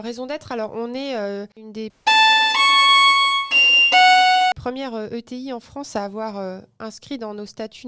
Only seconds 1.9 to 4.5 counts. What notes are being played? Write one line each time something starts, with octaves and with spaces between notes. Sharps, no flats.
A5
C#6
F7
F#5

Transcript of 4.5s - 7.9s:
premières ETI e en France à avoir inscrit dans nos statuts